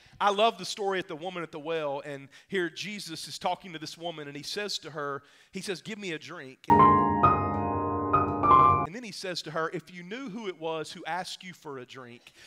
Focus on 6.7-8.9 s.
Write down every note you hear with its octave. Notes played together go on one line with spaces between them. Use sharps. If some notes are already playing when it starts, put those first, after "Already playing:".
Already playing: D#2 D3 G#3 G#5 A#5
C6
D#6
D#6
D6
C6
D6